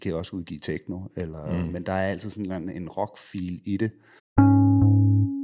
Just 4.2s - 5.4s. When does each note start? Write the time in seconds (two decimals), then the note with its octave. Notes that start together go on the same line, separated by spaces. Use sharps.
4.38 G#2 C#4
4.82 G#2